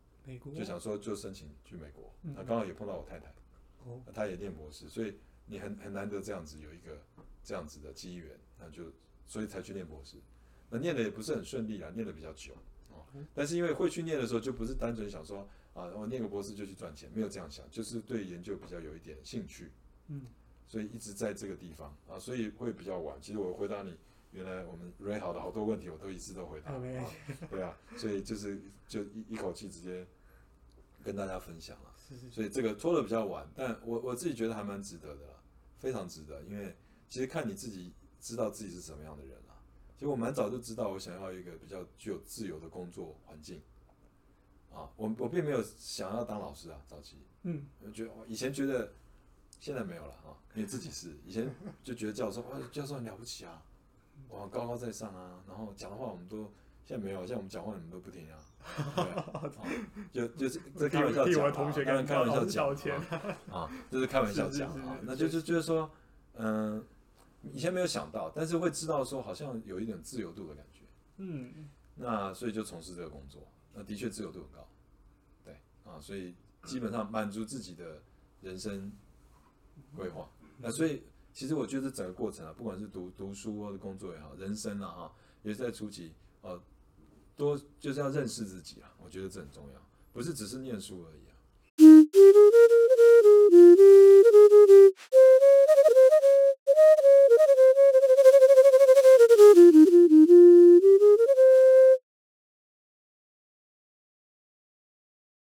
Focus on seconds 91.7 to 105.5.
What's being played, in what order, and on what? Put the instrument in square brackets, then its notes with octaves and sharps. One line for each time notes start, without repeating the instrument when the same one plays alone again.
[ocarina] D#4
G4
G#4
A#4
A#4
C5
A#4
G#4
F4
G4
A#4
G#4
G#4
G4
C5
C#5
D#5
C#5
D#5
A#4
C5
D#5
C#5
C#5
D#5
D#5
C#5
A#4
D#5
C#5
C5
C#5
C5
C#5
C5
C#5
C5
C#5
C5
C#5
C5
C#5
C5
C#5
C5
C#5
C5
A#4
A#4
G#4
F4
D#4
G4
F4
D#4
F4
G4
G#4
A#4
C#5
C5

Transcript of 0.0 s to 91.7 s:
美国，就想说就申请去美国，那刚好也碰到我太太，哦，她也念博士，所以你很很难得这样子有一个这样子的机缘，那就所以才去念博士，那念的也不是很顺利啊，念的比较久啊，但是因为会去念的时候，就不是单纯想说啊，我念个博士就去赚钱，没有这样想，就是对研究比较有一点兴趣，嗯。所以一直在这个地方啊，所以会比较晚。其实我回答你，原来我们 Ray 好的好多问题，我都一次都回答。对啊，所以就是就一一口气直接跟大家分享了。是是是。所以这个拖得比较晚，但我我自己觉得还蛮值得的啦，非常值得。因为其实看你自己知道自己是什么样的人啦。其实我蛮早就知道，我想要一个比较具有自由的工作环境。啊，我我并没有想要当老师啊，早期。嗯。我觉得我以前觉得。现在没有了啊，因为自己是以前就觉得教授哇，教授很了不起啊，哇，高高在上啊，然后讲的话我们都现在没有，现在我们讲话你们都不听啊，对， 就就是这开玩笑讲啊，开玩笑讲啊，就是开玩笑讲啊，那就是就是说，嗯，以前没有想到，但是会知道说好像有一点自由度的感觉，嗯，那所以就从事这个工作，那的确自由度很高，对啊，所以基本上满足自己的人生。规划，那所以其实我觉得整个过程啊，不管是读读书或者工作也好，人生啊哈，也是在初期，呃，多就是要认识自己啊，我觉得这很重要，不是只是念书而已啊，